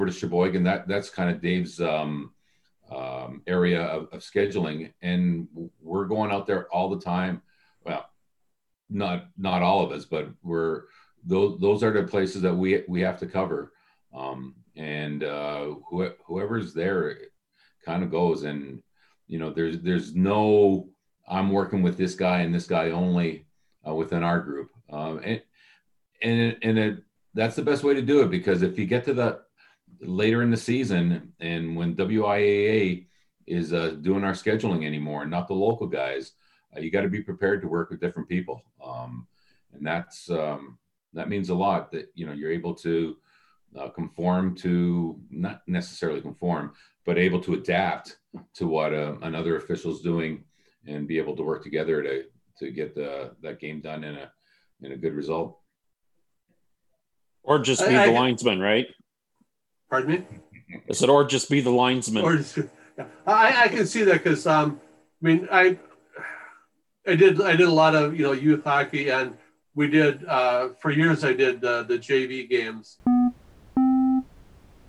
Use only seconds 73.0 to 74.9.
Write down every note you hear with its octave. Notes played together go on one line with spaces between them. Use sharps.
B3
C4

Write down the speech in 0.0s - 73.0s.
to Sheboygan. That that's kind of Dave's um, um, area of, of, scheduling, and we're going out there all the time. Well, not not all of us, but we're those those are the places that we we have to cover, um, and uh, wh- whoever's there kind of goes. And you know, there's there's no I'm working with this guy and this guy only uh, within our group, um, and and and it that's the best way to do it because if you get to the later in the season and when WIAA is uh, doing our scheduling anymore, not the local guys, uh, you got to be prepared to work with different people, um, and that's um, that means a lot. That you know you're able to uh, conform to not necessarily conform, but able to adapt to what uh, another official's doing and be able to work together to to get the that game done in a in a good result. Or just be I, the I, linesman, right? Pardon me? I said, or just be the linesman. Or just, I, I can see that because um, I mean, I I did I did a lot of you know youth hockey, and we did uh, for years. I did uh, the JV games